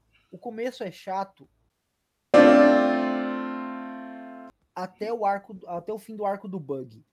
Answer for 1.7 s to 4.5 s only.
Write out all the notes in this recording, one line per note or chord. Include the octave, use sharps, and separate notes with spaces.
A3 C4 D4 F4 D5